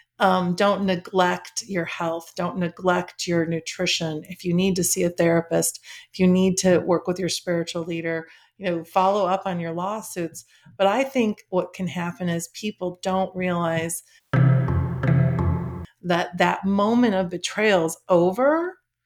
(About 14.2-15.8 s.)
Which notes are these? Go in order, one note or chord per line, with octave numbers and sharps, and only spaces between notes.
C3 E3
F2
C3 E3
F2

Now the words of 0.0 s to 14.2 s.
Um, don't neglect your health. Don't neglect your nutrition. If you need to see a therapist, if you need to work with your spiritual leader, you know, follow up on your lawsuits. But I think what can happen is people don't realize